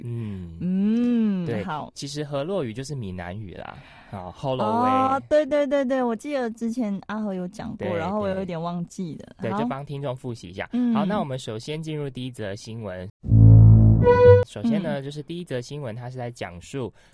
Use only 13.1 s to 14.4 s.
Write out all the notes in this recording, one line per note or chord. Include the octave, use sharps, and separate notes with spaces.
A1
B4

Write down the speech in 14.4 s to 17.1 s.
首先呢，就是第一则新闻，它是在讲述